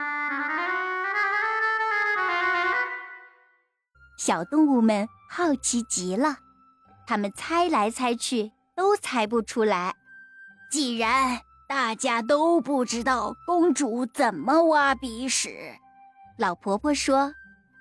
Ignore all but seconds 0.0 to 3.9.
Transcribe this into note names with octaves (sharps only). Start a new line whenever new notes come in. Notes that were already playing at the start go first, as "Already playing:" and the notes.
Already playing: D4
C#4
D4
D#4
F4
F#4
G4
G#4
G4
G#4
A4
A4
A4
G#4
G#4
F#4
F4
F#4
F4
F#4
B4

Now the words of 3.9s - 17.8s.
小动物们好奇极了，他们猜来猜去都猜不出来。既然大家都不知道公主怎么挖鼻屎，老婆婆说